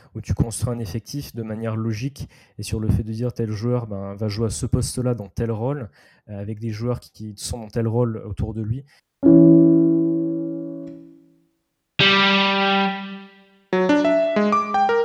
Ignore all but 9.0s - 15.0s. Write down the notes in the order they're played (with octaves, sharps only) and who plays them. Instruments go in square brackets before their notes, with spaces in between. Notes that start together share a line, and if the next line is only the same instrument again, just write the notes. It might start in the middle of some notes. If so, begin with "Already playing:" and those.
[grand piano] E3 C#4
[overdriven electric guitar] G3
[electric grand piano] F#3
D4
E5
G#3
D6
G5
A#4